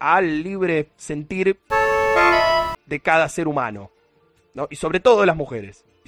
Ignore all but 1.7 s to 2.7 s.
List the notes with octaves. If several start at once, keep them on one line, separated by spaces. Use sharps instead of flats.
A4 C#5 A5
F4 D#5 F5 A5 C#6
E5 B5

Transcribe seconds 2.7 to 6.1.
de cada ser humano, ¿no? Y sobre todo de las mujeres, y